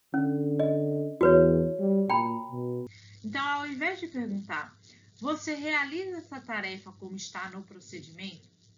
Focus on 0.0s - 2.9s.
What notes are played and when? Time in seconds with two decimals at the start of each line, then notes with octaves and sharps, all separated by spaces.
0.14 D3 C#4
0.60 D#5
1.21 E2 F#4 B4 C#5
1.79 G3
2.10 A#2 G5 A#5 B5
2.51 B2